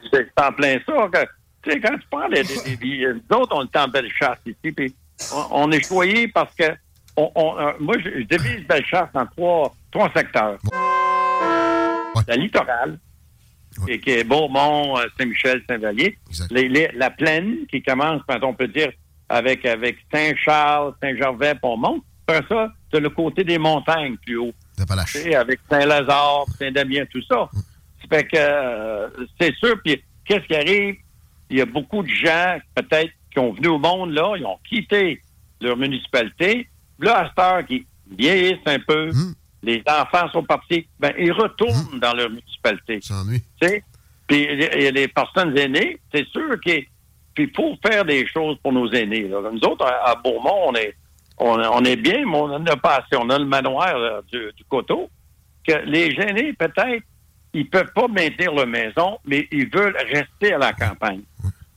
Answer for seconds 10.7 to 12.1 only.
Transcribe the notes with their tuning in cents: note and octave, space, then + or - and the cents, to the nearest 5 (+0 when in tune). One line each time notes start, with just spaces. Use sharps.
F#3 +15 C5 -5
E4 +20 A#4 -30